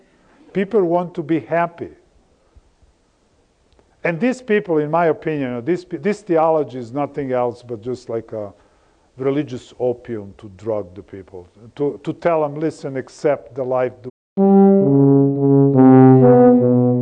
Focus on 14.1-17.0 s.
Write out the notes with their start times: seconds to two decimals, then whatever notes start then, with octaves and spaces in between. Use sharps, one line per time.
14.38 G3
14.81 C#3
15.37 C#3
15.75 C3
16.21 B3
16.60 B2